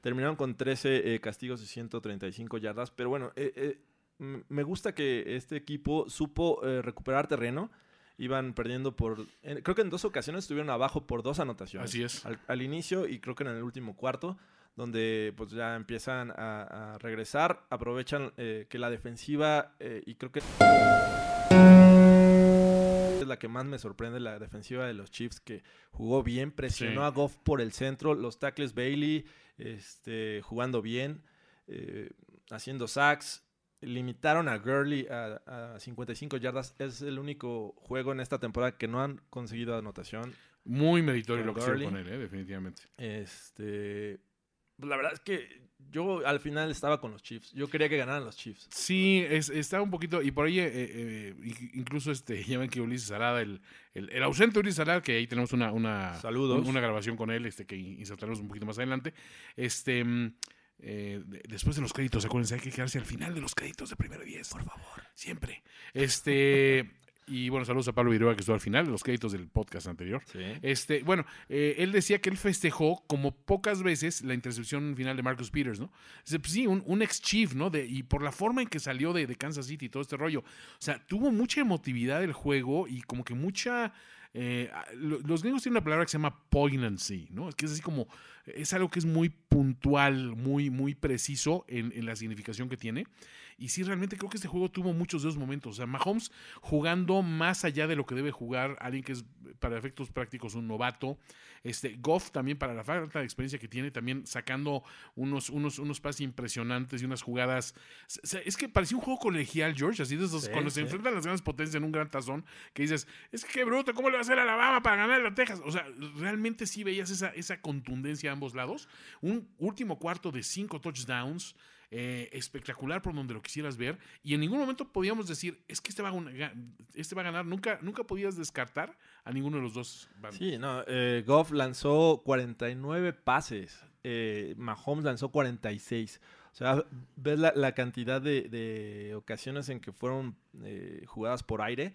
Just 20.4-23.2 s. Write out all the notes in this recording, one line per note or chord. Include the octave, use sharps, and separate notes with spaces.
F5
F#3